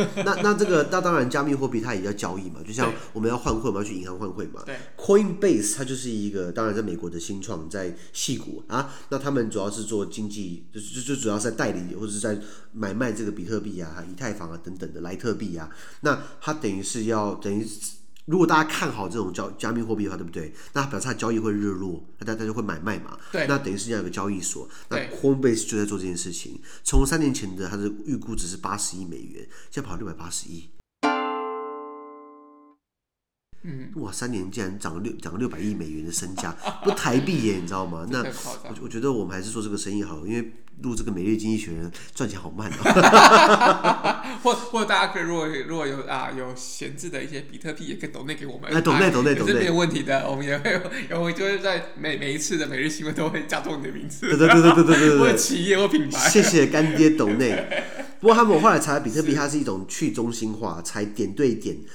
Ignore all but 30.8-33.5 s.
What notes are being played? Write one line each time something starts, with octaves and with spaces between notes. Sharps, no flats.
C4 D4 A4 F5 A5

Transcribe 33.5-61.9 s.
嗯。哇，三年竟然涨了六涨了六百亿美元的身价，不台币耶，你知道吗？那我我觉得我们还是做这个生意好，因为。录这个《每日经济学人》赚钱好慢哦， 或或大家可以如果如果有啊有闲置的一些比特币，也可以抖内给我们，哎，抖内抖内抖内，是没有问题的，我们也会有，我们就是在每每一次的每日新闻都会加重你的名字，对对对对对对对，或者企业或品牌，谢谢干爹抖内。不过他们后来查，比特币它是一种去中心化、才点对点